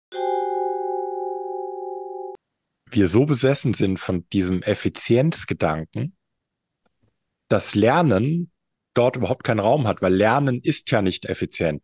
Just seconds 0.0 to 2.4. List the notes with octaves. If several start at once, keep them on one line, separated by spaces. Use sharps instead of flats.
F#4 G4 C5 G5 G#5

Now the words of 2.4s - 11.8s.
wir so besessen sind von diesem Effizienzgedanken, dass Lernen dort überhaupt keinen Raum hat, weil Lernen ist ja nicht effizient.